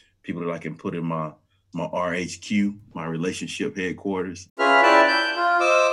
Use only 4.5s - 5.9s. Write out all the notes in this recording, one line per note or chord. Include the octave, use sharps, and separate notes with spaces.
C#4 F4 G#4 B4 E5 F6
E4 D5 E5 G5 A5 F#6
G6
F4
C5 D#5 D6 E6